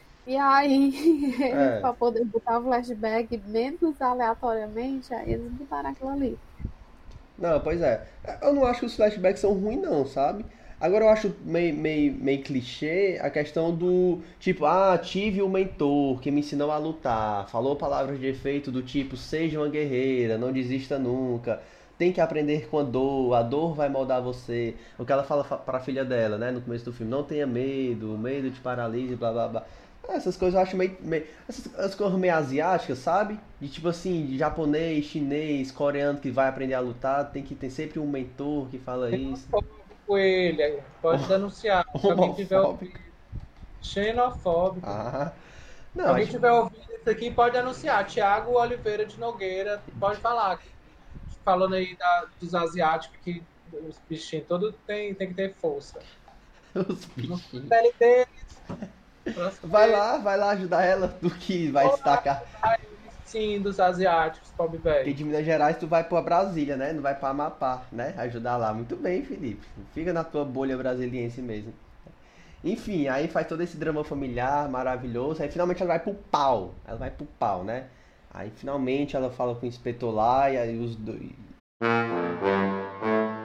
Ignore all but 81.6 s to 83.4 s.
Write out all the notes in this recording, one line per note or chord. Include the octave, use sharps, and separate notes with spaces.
A#2
F2
G2
A2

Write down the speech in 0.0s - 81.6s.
E aí, é. pra poder botar o flashback menos aleatoriamente, aí eles botaram aquilo ali. Não, pois é. Eu não acho que os flashbacks são ruins, não, sabe? Agora eu acho meio, meio, meio clichê a questão do tipo, ah, tive um mentor que me ensinou a lutar, falou palavras de efeito do tipo, seja uma guerreira, não desista nunca, tem que aprender com a dor, a dor vai moldar você. O que ela fala para a filha dela, né, no começo do filme, não tenha medo, o medo te paralisa, blá blá blá. Essas coisas eu acho meio. meio essas, essas coisas meio asiáticas, sabe? De tipo assim, de japonês, chinês, coreano que vai aprender a lutar, tem que ter sempre um mentor que fala isso. Com ele, pode denunciar. Se alguém tiver ouvido. Xenofóbico. Ah. Não, Se alguém tiver ouvido isso aqui, pode denunciar. Tiago Oliveira de Nogueira, pode falar. Falando aí da, dos asiáticos que os bichinhos todos tem, tem que ter força. Os bichinhos. Vai lá, vai lá ajudar ela do que vai destacar. Sim, dos asiáticos, pobre Porque velho. de Minas Gerais tu vai pra Brasília, né? Não vai pra Amapá, né? Ajudar lá. Muito bem, Felipe. Fica na tua bolha brasiliense mesmo. Enfim, aí faz todo esse drama familiar maravilhoso. Aí finalmente ela vai pro pau. Ela vai pro pau, né? Aí finalmente ela fala com o inspetor lá e aí os dois.